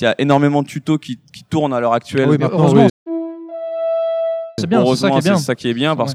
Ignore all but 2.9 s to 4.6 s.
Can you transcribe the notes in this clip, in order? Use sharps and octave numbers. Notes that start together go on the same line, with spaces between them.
E4
E5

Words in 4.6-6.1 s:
c'est bien, c'est ça qui Heureusement, est bien. c'est ça qui est bien parce Ouais.